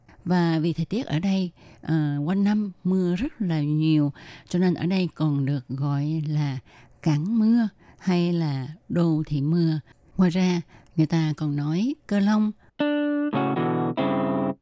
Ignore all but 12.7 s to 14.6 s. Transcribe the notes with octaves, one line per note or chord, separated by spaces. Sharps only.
D4
A2 C#3 C#4 F#4
B2 D3 E3 F#4
G2 A#2 C#3 C4 E4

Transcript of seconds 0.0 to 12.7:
và vì thời tiết ở đây uh, quanh năm mưa rất là nhiều cho nên ở đây còn được gọi là cảng mưa hay là đô thị mưa. Ngoài ra, người ta còn nói cơ long